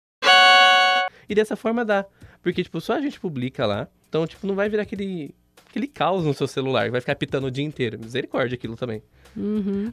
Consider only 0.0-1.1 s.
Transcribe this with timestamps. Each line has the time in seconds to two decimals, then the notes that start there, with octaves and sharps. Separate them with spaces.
0.23 C#5 F#5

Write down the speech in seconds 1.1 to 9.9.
E dessa forma dá, porque tipo, só a gente publica lá, então, tipo, não vai virar aquele, aquele caos no seu celular, vai ficar pitando o dia inteiro. Misericórdia aquilo também. Uhum.